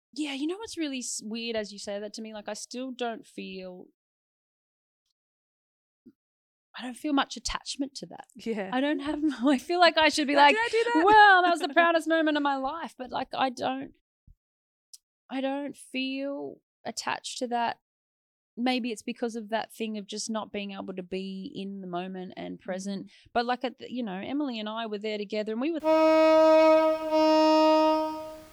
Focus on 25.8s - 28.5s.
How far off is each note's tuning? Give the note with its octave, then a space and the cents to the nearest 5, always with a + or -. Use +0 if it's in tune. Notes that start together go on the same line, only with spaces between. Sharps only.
D#4 +30
D#4 +5